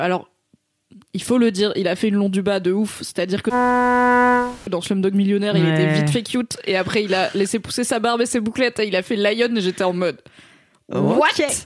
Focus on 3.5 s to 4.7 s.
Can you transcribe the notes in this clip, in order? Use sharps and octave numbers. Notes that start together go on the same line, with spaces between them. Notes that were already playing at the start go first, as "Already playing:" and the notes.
Already playing: B3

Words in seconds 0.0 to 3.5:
alors, il faut le dire, il a fait une long du bas de ouf. C'est-à-dire que